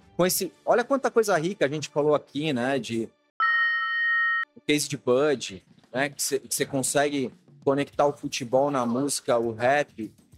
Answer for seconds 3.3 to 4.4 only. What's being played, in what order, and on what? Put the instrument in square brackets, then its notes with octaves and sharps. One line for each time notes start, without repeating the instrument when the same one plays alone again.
[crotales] E6 A#6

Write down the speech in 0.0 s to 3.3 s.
Com esse, olha quanta coisa rica a gente falou aqui, né, de